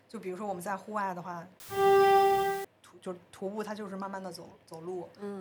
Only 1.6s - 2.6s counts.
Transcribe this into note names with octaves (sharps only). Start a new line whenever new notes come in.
G4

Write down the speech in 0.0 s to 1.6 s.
就比如说我们在户外的话，